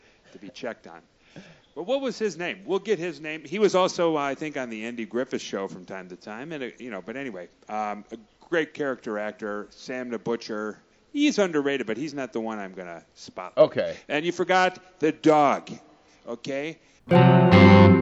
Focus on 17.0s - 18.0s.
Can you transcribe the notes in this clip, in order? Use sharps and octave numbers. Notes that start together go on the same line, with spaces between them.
C3 F3 F#3 C5 F#5 A5
G2 C4 F4 G4 C7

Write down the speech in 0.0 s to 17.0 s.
to be checked on. But what was his name? We'll get his name. He was also, uh, I think, on the Andy Griffith show from time to time, and uh, you know. But anyway, um, a great character actor, Sam the Butcher. He's underrated, but he's not the one I'm going to spot. Okay. And you forgot the dog. Okay.